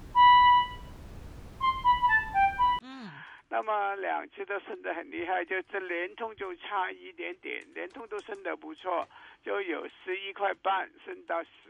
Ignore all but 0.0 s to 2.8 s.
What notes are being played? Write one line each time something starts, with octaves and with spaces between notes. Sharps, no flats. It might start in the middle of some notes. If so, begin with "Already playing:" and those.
B5
C6
B5
B5
A5
G5
B5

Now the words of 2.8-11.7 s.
嗯那么两只都升得很厉害，就这联通就差一点点，联通都升得不错，就有十一块半升到十